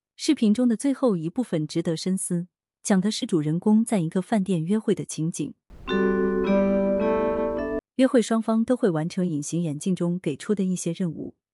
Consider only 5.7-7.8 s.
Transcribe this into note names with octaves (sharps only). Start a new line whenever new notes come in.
G3 C4 F#4 A4
G3 B3 E4 G4 D5
A3 B3 E4 G4 D5
B3 D4 A4 E5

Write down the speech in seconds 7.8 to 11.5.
约会双方都会完成隐形眼镜中给出的一些任务。